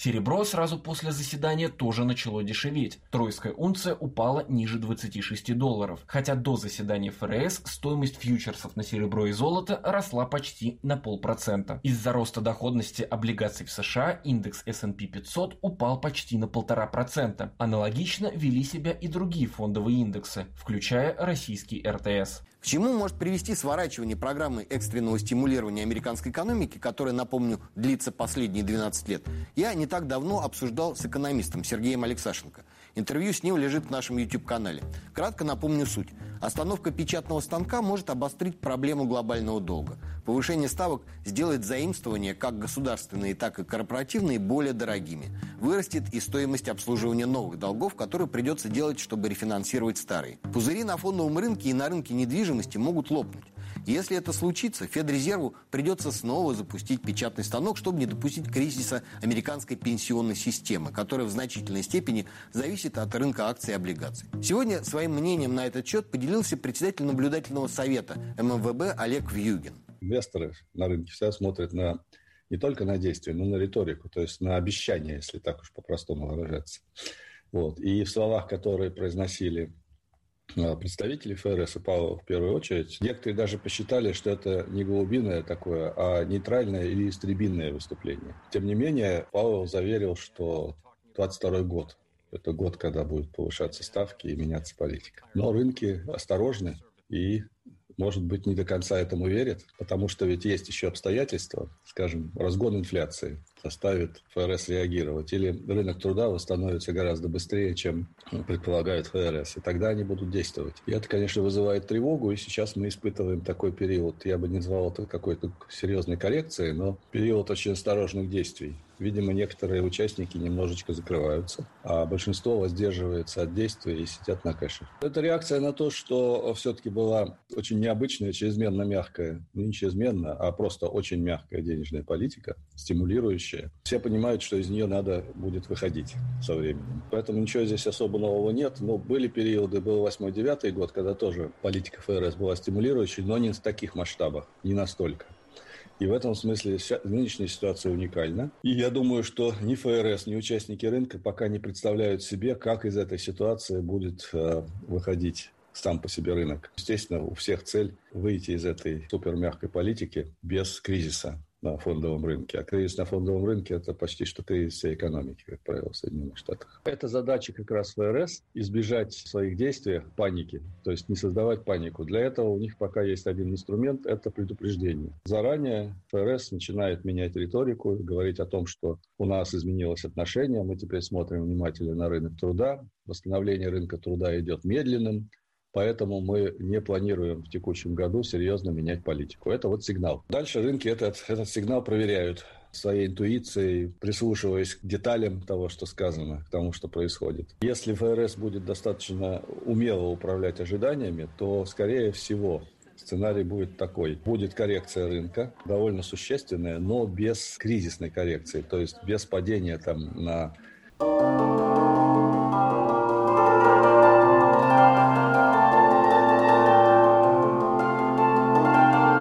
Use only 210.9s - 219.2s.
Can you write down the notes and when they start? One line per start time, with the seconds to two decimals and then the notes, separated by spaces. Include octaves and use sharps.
211.00 D#3 D5
211.19 C3
211.39 A3
211.58 C3
211.76 D#3
211.95 C3
212.14 A3
212.33 C3
212.52 G3
212.70 A#2
212.89 A#3
213.09 A#2
213.27 G3 C5
213.37 A4
213.46 A#2 A#4
213.60 A#3 A#4 C5
213.83 A#2 D5
214.02 G3 A5
214.22 C3
214.41 A#3
214.53 A#5
214.59 C3 A5
214.70 G5
214.77 G3 F5
214.97 C3 F5
215.15 A#3 F5
215.34 C3 G5
215.53 A3 A5
215.72 A#2 A5
215.91 C4 A#5
216.04 A#5
216.10 A#2 A5
216.28 A3 A5
216.39 A#5
216.48 A#2 A5
216.66 C4 G5
216.86 A#2
217.04 F3
217.23 C3
217.42 A3
217.60 C3
217.79 F3 F5
217.99 C3
218.18 A3 A5
218.36 C3
218.55 D#3 A5
218.65 F5
218.74 C3 G5
218.92 A#3 F5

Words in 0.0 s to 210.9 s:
Серебро сразу после заседания тоже начало дешеветь. Тройская унция упала ниже 26 долларов, хотя до заседания ФРС стоимость фьючерсов на серебро и золото росла почти на полпроцента. Из-за роста доходности облигаций в США индекс S&P 500 упал почти на полтора процента. Аналогично вели себя и другие фондовые индексы, включая российский РТС. Чему может привести сворачивание программы экстренного стимулирования американской экономики, которая, напомню, длится последние 12 лет, я не так давно обсуждал с экономистом Сергеем Алексашенко. Интервью с ним лежит в нашем YouTube-канале. Кратко напомню суть. Остановка печатного станка может обострить проблему глобального долга. Повышение ставок сделает заимствования, как государственные, так и корпоративные, более дорогими. Вырастет и стоимость обслуживания новых долгов, которые придется делать, чтобы рефинансировать старые. Пузыри на фондовом рынке и на рынке недвижимости недвижимости могут лопнуть. Если это случится, Федрезерву придется снова запустить печатный станок, чтобы не допустить кризиса американской пенсионной системы, которая в значительной степени зависит от рынка акций и облигаций. Сегодня своим мнением на этот счет поделился председатель наблюдательного совета ММВБ Олег Вьюгин. Инвесторы на рынке всегда смотрят на не только на действия, но и на риторику, то есть на обещания, если так уж по-простому выражаться. Вот. И в словах, которые произносили а, представители ФРС и Павла в первую очередь. Некоторые даже посчитали, что это не голубиное такое, а нейтральное или истребинное выступление. Тем не менее, Павел заверил, что 22 год– это год, когда будут повышаться ставки и меняться политика. Но рынки осторожны и может быть, не до конца этому верят, потому что ведь есть еще обстоятельства, скажем, разгон инфляции заставит ФРС реагировать, или рынок труда восстановится гораздо быстрее, чем предполагает ФРС, и тогда они будут действовать. И это, конечно, вызывает тревогу, и сейчас мы испытываем такой период, я бы не назвал это какой-то серьезной коррекцией, но период очень осторожных действий. Видимо, некоторые участники немножечко закрываются, а большинство воздерживается от действий и сидят на кэше. Это реакция на то, что все-таки была очень необычная, чрезмерно мягкая, ну не чрезмерно, а просто очень мягкая денежная политика, стимулирующая. Все понимают, что из нее надо будет выходить со временем. Поэтому ничего здесь особо нового нет. Но были периоды, был 8-9 год, когда тоже политика ФРС была стимулирующей, но не в таких масштабах, не настолько. И в этом смысле нынешняя ситуация уникальна. И я думаю, что ни ФРС, ни участники рынка пока не представляют себе, как из этой ситуации будет э, выходить сам по себе рынок. Естественно, у всех цель выйти из этой супермягкой политики без кризиса на фондовом рынке. А кризис на фондовом рынке– это почти что кризис всей экономики, как правило, в Соединенных Штатах. Это задача как раз ФРС– избежать в своих действиях паники, то есть не создавать панику. Для этого у них пока есть один инструмент– это предупреждение. Заранее ФРС начинает менять риторику, говорить о том, что у нас изменилось отношение, мы теперь смотрим внимательно на рынок труда, восстановление рынка труда идет медленным, поэтому мы не планируем в текущем году серьезно менять политику. Это вот сигнал. Дальше рынки этот, этот сигнал проверяют своей интуицией, прислушиваясь к деталям того, что сказано, к тому, что происходит. Если ФРС будет достаточно умело управлять ожиданиями, то, скорее всего, сценарий будет такой. Будет коррекция рынка, довольно существенная, но без кризисной коррекции, то есть без падения там на